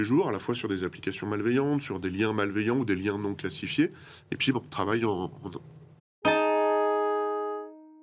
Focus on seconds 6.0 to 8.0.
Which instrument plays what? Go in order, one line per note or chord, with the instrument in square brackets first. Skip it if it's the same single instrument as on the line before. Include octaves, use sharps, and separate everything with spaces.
[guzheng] D#4 A5 [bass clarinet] G#4